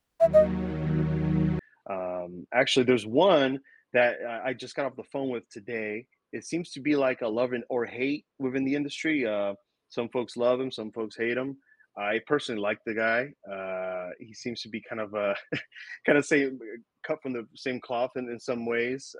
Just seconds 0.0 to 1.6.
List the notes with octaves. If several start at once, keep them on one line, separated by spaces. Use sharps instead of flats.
D#2 D#3 F#3 E5
D#5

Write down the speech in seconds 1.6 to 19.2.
um, actually there's one that I just got off the phone with today. It seems to be like a love and or hate within the industry. Uh, some folks love him, some folks hate him. I personally like the guy. Uh, he seems to be kind of a kind of same cut from the same cloth in, in some ways.